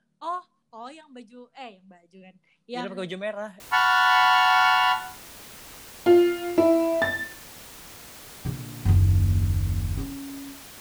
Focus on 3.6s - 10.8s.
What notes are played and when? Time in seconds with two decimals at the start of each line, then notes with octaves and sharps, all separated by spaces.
3.72 F#5 A5 B5 C#6 F6
6.06 F4
6.58 E4
7.02 A6
8.45 A#2 D3
8.85 F#1 D#2
9.98 C#4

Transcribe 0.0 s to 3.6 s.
Oh, oh yang baju eh yang baju kan. Yang Yang pakai baju merah.